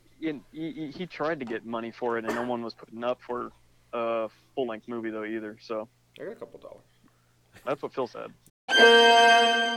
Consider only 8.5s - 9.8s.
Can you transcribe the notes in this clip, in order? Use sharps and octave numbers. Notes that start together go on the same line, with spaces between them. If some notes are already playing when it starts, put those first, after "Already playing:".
A#3 G6